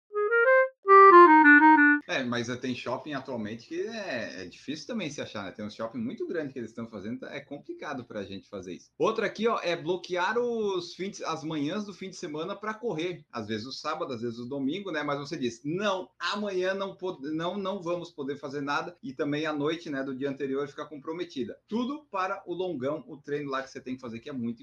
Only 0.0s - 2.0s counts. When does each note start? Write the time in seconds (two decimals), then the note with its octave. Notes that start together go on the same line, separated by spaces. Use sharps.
0.13 G#4
0.29 A#4
0.45 C5
0.87 G4
1.11 F4
1.27 D#4
1.44 D4
1.60 D#4
1.77 D4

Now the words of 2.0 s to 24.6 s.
É, mas tem shopping atualmente que é, é difícil também se achar, né? Tem um shopping muito grande que eles estão fazendo, é complicado para a gente fazer isso. Outra aqui, ó, é bloquear os fins, as manhãs do fim de semana para correr. Às vezes o sábado, às vezes o domingo, né? Mas você diz, não, amanhã não, não, não vamos poder fazer nada e também a noite, né, do dia anterior ficar comprometida. Tudo para o longão, o treino lá que você tem que fazer que é muito